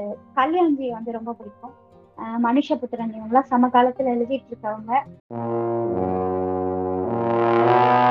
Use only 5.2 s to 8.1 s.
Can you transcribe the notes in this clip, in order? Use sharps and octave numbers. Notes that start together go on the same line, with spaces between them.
A#2
F#2
A#2
B2